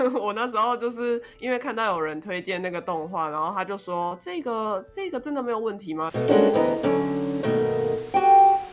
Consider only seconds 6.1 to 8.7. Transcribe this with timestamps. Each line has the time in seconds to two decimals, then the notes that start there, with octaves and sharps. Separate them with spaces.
6.14 B2 A3 B3
6.29 G3 G#3 A#3 C#4 D4 F#4
6.53 D2 E3 B3 D#5 A#5
6.83 D3 F#3 C#4
7.43 G2 B2 D#3 A3 A#3
8.14 F#4 G4 G5